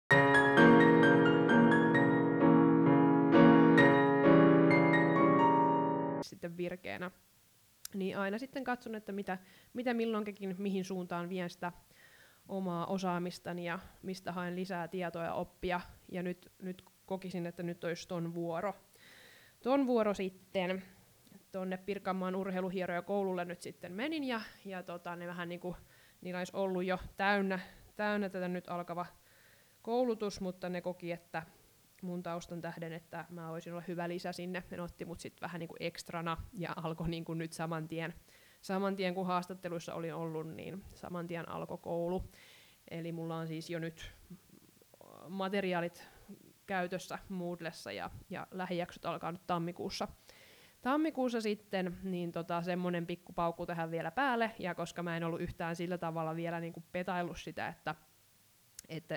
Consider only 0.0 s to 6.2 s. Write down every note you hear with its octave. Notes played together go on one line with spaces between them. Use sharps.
C#3 A#6
G#6
E3 A#3 C#4 G6
A#6
C#3 G6
F6
E3 A#3 C#4 G6
G#6
C#3 A#6
E3 A#3 C#4
C#3
E3 A#3 C#4
C#3 A#6
E3 G3 C#4
C#3 C7
A#6
E3 G3 C#4 C#6
A#5